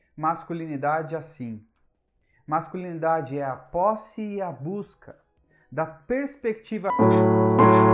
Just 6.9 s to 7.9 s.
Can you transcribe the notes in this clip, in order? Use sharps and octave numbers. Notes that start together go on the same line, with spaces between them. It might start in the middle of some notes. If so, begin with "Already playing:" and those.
Already playing: B5
A2 F#3
A2 F#3 C6